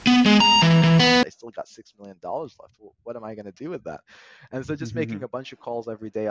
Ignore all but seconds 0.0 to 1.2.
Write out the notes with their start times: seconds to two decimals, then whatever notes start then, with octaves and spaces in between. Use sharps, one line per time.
0.07 B3
0.26 G#3
0.40 A#5
0.62 E3
0.84 E3
1.00 B3